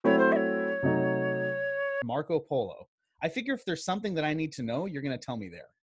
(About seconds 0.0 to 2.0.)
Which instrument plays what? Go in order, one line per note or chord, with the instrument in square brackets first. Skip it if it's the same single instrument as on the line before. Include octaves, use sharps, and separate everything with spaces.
[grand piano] F#3 A3 C4 E4 [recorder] C#5
[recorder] C5
E5
C#5
[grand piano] C3 F#3 A3 D#4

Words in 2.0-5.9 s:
Marco Polo. I figure if there's something that I need to know, you're going to tell me there.